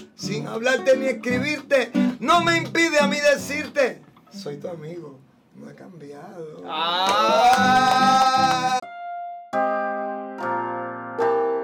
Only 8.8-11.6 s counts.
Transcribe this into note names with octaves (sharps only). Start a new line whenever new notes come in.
F5
G#3 C4 G4
A#2 F3 A#4
E3 G4 A#4 A5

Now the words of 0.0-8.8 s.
sin hablarte ni escribirte, no me impide a mí decirte, soy tu amigo, no he cambiado. Ah.